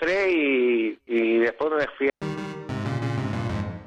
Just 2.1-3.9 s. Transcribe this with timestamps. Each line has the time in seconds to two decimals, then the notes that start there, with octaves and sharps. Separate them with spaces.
2.22 D#3 G3
2.38 D#3 G3
2.69 G#2 C3
2.85 A#2 C#3
3.02 A#2 C#3
3.17 G#2 C3
3.33 G2 A#2
3.48 F2 G#2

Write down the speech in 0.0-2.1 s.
tres y, y después me fui